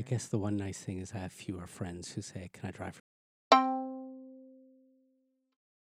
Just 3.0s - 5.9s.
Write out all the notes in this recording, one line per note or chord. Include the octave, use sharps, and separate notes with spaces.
C4 G5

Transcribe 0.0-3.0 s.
guess the one nice thing is I have fewer friends who say, "Can I drive